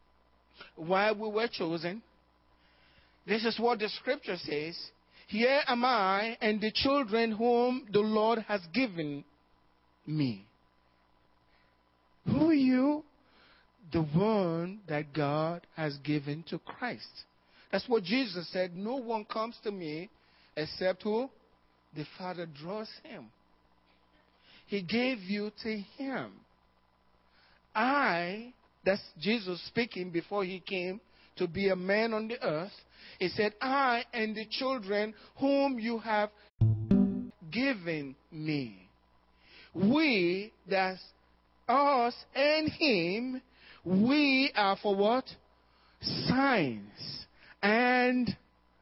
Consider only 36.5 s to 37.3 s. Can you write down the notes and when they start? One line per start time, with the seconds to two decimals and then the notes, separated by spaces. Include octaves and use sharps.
36.61 A2
36.91 G3 B3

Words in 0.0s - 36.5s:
why we were chosen, this is what the scripture says Here am I and the children whom the Lord has given me. Who are you? The one that God has given to Christ. That's what Jesus said. No one comes to me except who? The Father draws him. He gave you to him. I, that's Jesus speaking before he came to be a man on the earth. He said, I and the children whom you have